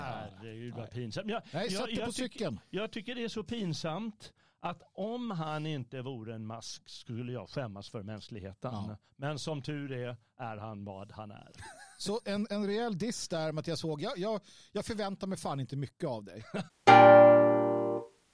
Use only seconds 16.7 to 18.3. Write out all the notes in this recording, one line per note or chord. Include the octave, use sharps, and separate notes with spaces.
A#2 G3 D4 A#4 G5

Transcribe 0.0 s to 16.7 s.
Herregud vad pinsamt. Jag, Nej, dig på tycker- cykeln. jag tycker det är så pinsamt att om han inte vore en mask skulle jag skämmas för mänskligheten. Ja. Men som tur är är han vad han är. Så en, en rejäl diss där Mattias Håg. Jag, jag, jag förväntar mig fan inte mycket av dig.